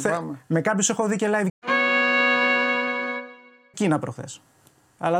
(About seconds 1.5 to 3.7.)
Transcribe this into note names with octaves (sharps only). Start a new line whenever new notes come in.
B3 C#5